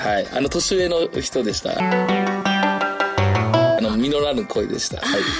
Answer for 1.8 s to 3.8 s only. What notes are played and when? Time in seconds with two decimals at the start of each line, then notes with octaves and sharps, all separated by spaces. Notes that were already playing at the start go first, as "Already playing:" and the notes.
Already playing: F#3 A4
1.91 B3
2.08 G3 F#4
2.27 F#4
2.45 G3 G4
2.63 D4
2.81 G3
3.00 G3
3.18 G2 F#3
3.35 A2 F#3
3.54 B2 E4